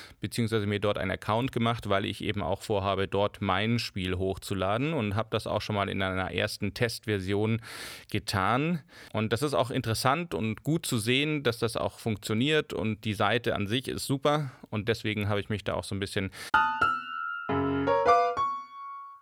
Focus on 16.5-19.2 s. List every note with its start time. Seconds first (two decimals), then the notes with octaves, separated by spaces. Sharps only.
16.54 A5 D#6 F6 F#6
16.81 E6 F6
17.49 F#2 C#3
17.87 A#4 C#5
18.06 B4 F5 D6
18.37 C#6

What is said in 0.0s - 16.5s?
beziehungsweise mir dort einen Account gemacht, weil ich eben auch vorhabe, dort mein Spiel hochzuladen und habe das auch schon mal in einer ersten Testversion getan. Und das ist auch interessant und gut zu sehen, dass das auch funktioniert und die Seite an sich ist super und deswegen habe ich mich da auch so ein bisschen